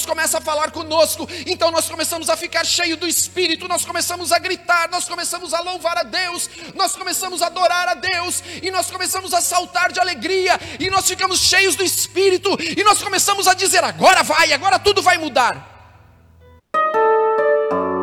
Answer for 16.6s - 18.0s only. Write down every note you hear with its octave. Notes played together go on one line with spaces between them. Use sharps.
D#5
A4
D5
F#2